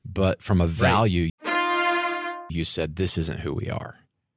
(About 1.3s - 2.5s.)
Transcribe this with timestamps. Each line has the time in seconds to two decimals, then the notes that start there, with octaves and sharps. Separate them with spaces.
1.43 D#4 F4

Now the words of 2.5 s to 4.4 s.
you said this isn't who we are.